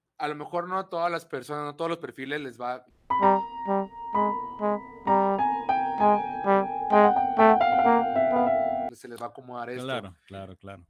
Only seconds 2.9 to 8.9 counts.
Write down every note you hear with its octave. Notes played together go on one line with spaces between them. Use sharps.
B5
G3 A#5
G3
G#3 B5
G#3
G3 A#5
G#5
G5
G#3 G#5
G3
G#3 G5
F#5
G5
A3 G5
F#5
F5
F#5
F5
A#3 F#5
E5
B3 F5
E5